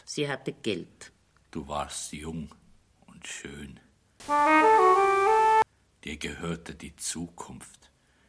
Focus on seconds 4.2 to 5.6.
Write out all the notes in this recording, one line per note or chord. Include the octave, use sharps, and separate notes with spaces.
D4
D#4
A4
F#4
G4
A4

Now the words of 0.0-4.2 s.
Sie hatte Geld. Du warst jung und schön.